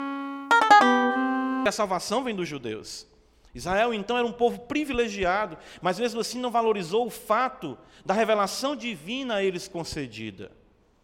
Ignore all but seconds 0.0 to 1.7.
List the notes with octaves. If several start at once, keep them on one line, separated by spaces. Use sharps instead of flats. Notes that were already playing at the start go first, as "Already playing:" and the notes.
Already playing: C#4
A#4
A4
G#4
B3 G4
C4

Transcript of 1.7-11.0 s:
a salvação vem dos judeus. Israel então era um povo privilegiado, mas mesmo assim não valorizou o fato da revelação divina a eles concedida.